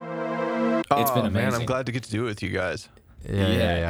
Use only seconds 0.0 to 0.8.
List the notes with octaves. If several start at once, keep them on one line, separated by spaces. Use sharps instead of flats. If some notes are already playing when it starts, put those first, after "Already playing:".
Already playing: E3 A#3 E4 C5
E5